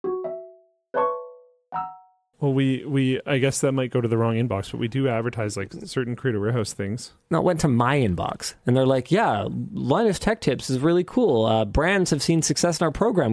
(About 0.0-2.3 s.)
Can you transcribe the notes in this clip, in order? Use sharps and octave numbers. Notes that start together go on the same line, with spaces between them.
F#4
E5
B4 C#5 E5 A5 C6 C#6
F#5 A#5 E6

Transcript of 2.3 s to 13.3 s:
Well, we we I guess that might go to the wrong inbox, but we do advertise like certain creator warehouse things. No, it went to my inbox, and they're like, "Yeah, Linus Tech Tips is really cool. Uh, brands have seen success in our program.